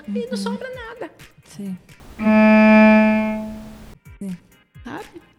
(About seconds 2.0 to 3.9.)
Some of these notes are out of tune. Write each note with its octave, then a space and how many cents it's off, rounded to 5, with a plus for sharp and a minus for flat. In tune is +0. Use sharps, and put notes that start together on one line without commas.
A3 -30